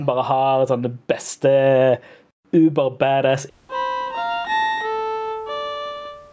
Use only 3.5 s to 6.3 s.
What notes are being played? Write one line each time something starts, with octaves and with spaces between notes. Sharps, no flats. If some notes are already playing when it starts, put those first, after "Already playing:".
C5 B5
F5 A#5
A5 A#6
A4
D5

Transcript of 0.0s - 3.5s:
bare har sånn det beste uber-badass